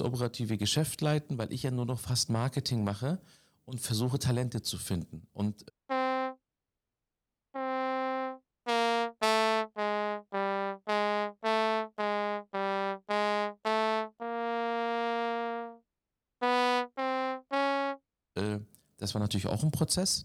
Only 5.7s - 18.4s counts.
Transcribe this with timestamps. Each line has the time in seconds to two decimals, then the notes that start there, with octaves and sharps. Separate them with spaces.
5.90 C4
7.55 C4
8.67 A#3
9.22 A3
9.78 G#3
10.33 G3
10.88 G#3
11.44 A3
11.99 G#3
12.54 G3
13.10 G#3
13.65 A3
14.21 A#3
16.42 B3
16.97 C4
17.52 C#4